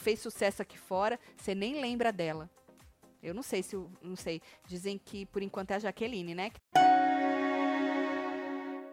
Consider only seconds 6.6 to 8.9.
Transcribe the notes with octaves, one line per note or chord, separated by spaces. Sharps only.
C#4 D#4 F#4 F#5